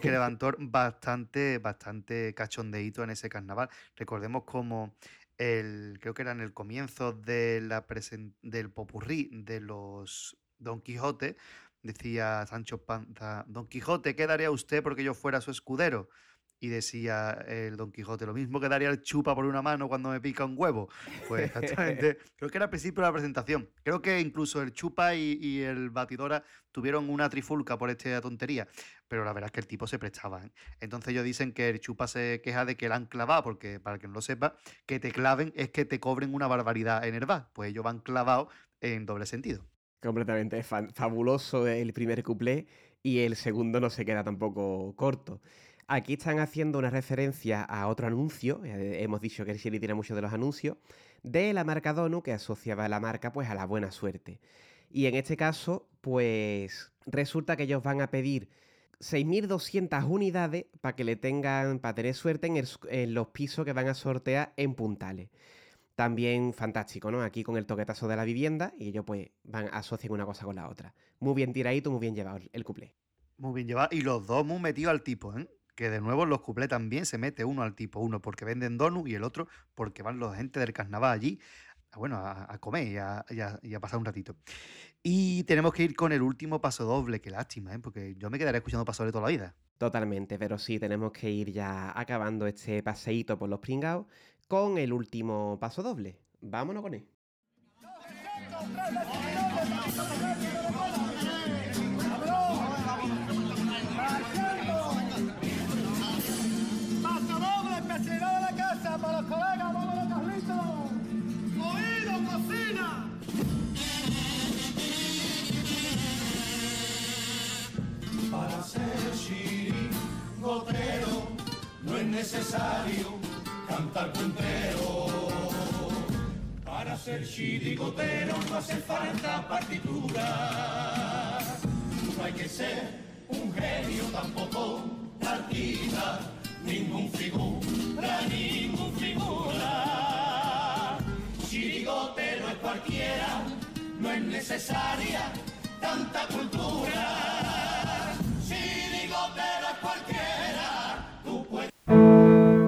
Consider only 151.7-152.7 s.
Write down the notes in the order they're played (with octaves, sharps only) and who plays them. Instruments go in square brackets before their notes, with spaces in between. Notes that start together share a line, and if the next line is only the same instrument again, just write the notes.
[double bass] E3 A3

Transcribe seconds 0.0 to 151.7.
que levantó bastante, bastante cachondeíto en ese carnaval. Recordemos como el, creo que era en el comienzo de la del popurrí de los Don Quijote, decía Sancho Panza, Don Quijote, ¿qué daría usted porque yo fuera su escudero? Y decía el Don Quijote, lo mismo que daría el chupa por una mano cuando me pica un huevo. Pues exactamente, creo que era al principio de la presentación. Creo que incluso el chupa y, el batidora tuvieron una trifulca por esta tontería, pero la verdad es que el tipo se prestaba. ¿eh? Entonces ellos dicen que el chupa se queja de que la han clavado, porque para que no lo sepa, que te claven es que te cobren una barbaridad en el bar. Pues ellos van clavados en doble sentido. Completamente fabuloso el primer cuplé y el segundo no se queda tampoco corto. Aquí están haciendo una referencia a otro anuncio, hemos dicho que el Sherry tiene muchos de los anuncios, de la marca Donu que asociaba la marca pues a la buena suerte. Y en este caso, pues resulta que ellos van a pedir 6.200 unidades para que le tengan, para tener suerte en, los pisos que van a sortear en puntales. También fantástico, ¿no? Aquí con el toquetazo de la vivienda y ellos pues van a asociar una cosa con la otra. Muy bien tiradito, muy bien llevado el cuplé. Muy bien llevado y los dos muy metidos al tipo, ¿eh? Que de nuevo los cuplés también se mete uno al tipo, uno porque venden donuts y el otro porque van los gente del carnaval allí bueno, a, comer y a, pasar un ratito. Y tenemos que ir con el último paso doble, qué lástima, ¿eh? porque yo me quedaré escuchando paso doble toda la vida. Totalmente, pero sí, tenemos que ir ya acabando este paseíto por los pringados con el último paso doble. Vámonos con él. Necesario cantar puntero. Para ser chirigotero no hace falta partitura. No hay que ser un genio tampoco artista ningún figura, ningún figura. Chirigote no es cualquiera, no es necesaria tanta cultura.